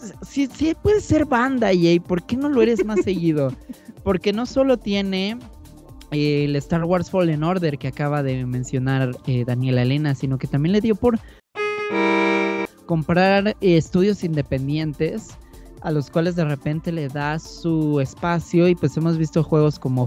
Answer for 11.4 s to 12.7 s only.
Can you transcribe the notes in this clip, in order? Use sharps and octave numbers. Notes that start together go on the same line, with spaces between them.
G#4
G3 E4 A#4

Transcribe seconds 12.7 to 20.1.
comprar eh, estudios independientes a los cuales de repente le da su espacio y pues hemos visto juegos como